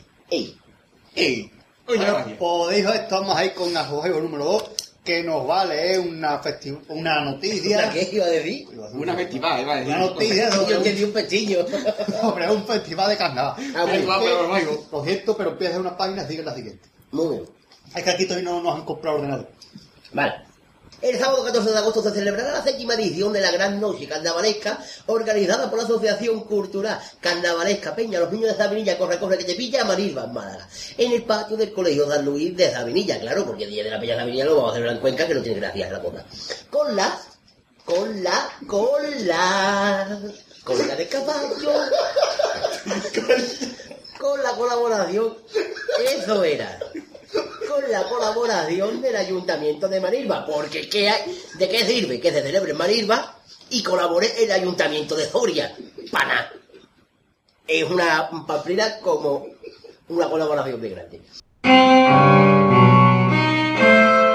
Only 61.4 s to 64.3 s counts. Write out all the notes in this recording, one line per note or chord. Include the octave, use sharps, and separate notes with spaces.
C4
G2 C#3
B2 F#3
D#4
A3 C5